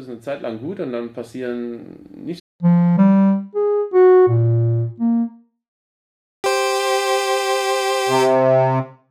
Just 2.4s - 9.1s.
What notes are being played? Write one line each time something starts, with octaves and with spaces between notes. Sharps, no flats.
F3
G3
G#4
F#4
A#2
A#3
G4 C5
C3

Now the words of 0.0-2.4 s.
es eine Zeit lang gut und dann passieren nicht